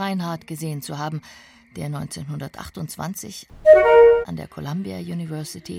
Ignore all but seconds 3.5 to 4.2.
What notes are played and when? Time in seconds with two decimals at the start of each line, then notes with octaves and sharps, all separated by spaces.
3.65 D#5
3.74 F#4
3.83 A#4